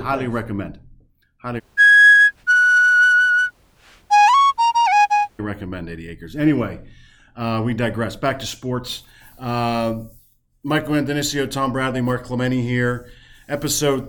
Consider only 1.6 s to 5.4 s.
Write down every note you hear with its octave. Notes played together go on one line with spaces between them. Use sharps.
G#6
F#6
G#5
B5
C#6
A#5
A#5
F#5
G#5
G#5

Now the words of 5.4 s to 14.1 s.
recommend 80 Acres. Anyway, uh, we digress. Back to sports. Uh, Michael Andonisio, Tom Bradley, Mark Clementi here. Episode